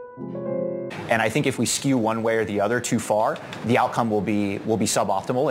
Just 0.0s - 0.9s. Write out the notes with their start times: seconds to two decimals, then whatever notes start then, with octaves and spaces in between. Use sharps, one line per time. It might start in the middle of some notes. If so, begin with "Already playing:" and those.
Already playing: B4
0.17 C3 F3 G#3
0.35 C#5
0.46 C3 F3 G#3 C5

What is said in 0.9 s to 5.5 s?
And I think if we skew one way or the other too far, the outcome will be will be suboptimal.